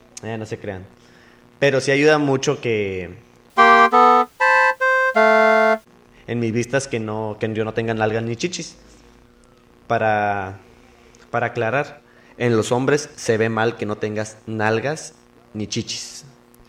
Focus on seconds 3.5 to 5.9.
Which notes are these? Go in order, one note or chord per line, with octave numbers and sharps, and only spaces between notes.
A#3 G4 G5 C6
B3 A4
C5 A5 B5
C5
A3 F5